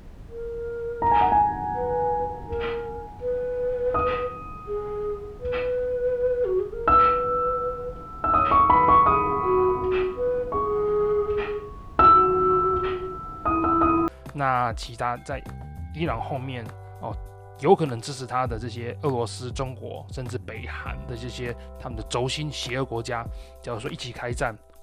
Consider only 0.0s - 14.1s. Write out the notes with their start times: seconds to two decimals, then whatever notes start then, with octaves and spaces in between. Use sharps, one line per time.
0.29 A#4
1.02 A#5
1.11 G#5
1.21 F#5
1.32 G#5
1.75 B4
2.48 A#4
3.21 B4
3.94 D#6
4.67 G#4
5.40 B4
6.45 F#4
6.59 G#4
6.73 A#4
6.87 B4 E6
8.24 E6
8.33 C#5 D#6
8.51 C#6
8.69 B4 B5
8.88 C#6
9.06 G#4 D#6
9.43 F#4
9.79 F#4
10.17 B4
10.52 G#4 C#6
11.99 F#4 E6
12.06 E4
12.13 F#4
13.45 E4 D#6
13.64 E6
13.81 D#6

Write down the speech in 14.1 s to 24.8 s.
那其他在伊朗后面哦，有可能支持他的这些俄罗斯、中国甚至北韩的这些他们的轴心邪恶国家，假如说一起开战